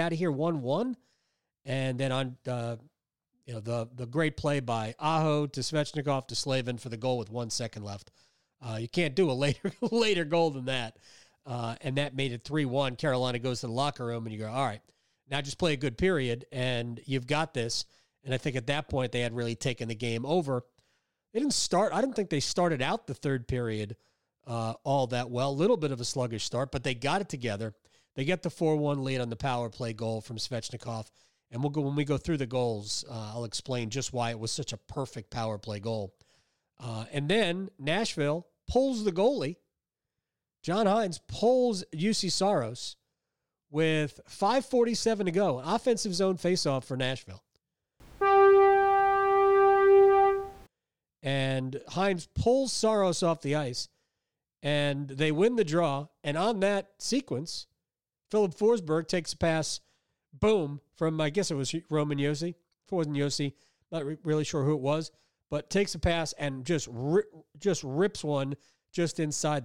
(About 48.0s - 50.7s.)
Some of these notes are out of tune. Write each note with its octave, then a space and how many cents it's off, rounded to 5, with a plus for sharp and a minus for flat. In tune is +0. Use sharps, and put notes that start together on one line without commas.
G4 +5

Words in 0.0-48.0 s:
out of here 1 1. And then on, uh, you know, the, the great play by Aho to Svechnikov to Slavin for the goal with one second left. Uh, you can't do a later later goal than that. Uh, and that made it 3 1. Carolina goes to the locker room, and you go, all right, now just play a good period, and you've got this. And I think at that point they had really taken the game over. They didn't start. I didn't think they started out the third period uh, all that well. A little bit of a sluggish start, but they got it together. They get the four-one lead on the power play goal from Svechnikov, and we'll go when we go through the goals. Uh, I'll explain just why it was such a perfect power play goal. Uh, and then Nashville pulls the goalie. John Hynes pulls Juuse Saros with 547 to go, offensive zone faceoff for Nashville.